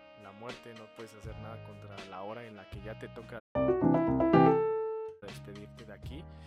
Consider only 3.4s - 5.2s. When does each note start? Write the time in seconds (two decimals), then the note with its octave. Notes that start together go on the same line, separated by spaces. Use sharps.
3.55 C2 D5
3.68 F#4
3.81 C3 E3 D4
3.94 E4
4.07 C2
4.20 E4
4.33 C3 E3 G4
4.46 A4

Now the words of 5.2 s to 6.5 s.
despedirte de aquí.